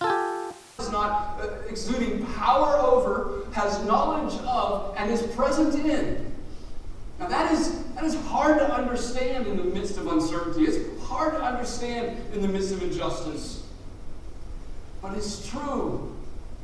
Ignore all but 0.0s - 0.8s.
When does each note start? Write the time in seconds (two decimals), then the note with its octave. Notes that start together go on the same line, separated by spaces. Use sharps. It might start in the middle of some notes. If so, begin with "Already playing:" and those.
0.01 F4
0.04 A4
0.07 G#5
0.10 G4